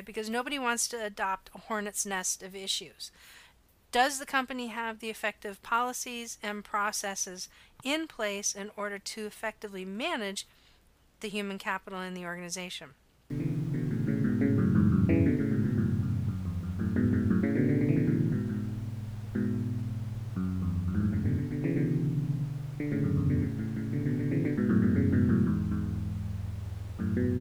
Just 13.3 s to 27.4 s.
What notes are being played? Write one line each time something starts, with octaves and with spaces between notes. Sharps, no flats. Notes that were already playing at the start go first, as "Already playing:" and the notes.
Already playing: B2 D3
C#3 E3
B2 D3
A2 C#3
A2 C#3
G#2 B2
A2 C#3
F#2 A2
E2 G#2
F#2
C#3 E3
B2 D3
A2 C#3
G#2 B2
G#2 B2
F#2 A2
F#2
F#2
E2
F#2
F#2 A2
G#2 B2
G#2 B2
F#2 A2
A2 C#3
B2 D3
B2 D3
D3
E3
B2 D3
A2 C#3
G#2 B2
G#2 B2
G#2 B2
F#2
E2
F#2
G#2
F#2 A2
A2 C#3
B2 D3
B2 D3
B2 D3
C#3 E3
B2 D3
D3
A2 C#3
F#2
E2
B2 D3
A2 C#3
A2 C#3
A2 C#3
B2 D3
B2 D3
B2 D3
C#3 E3
B2 D3
G#2 B2
F#2 A2
G#2 B2
A2 C#3
G#2 B2
F#2 A2
E2 G#2
E2 G#2
F#2 A2
B2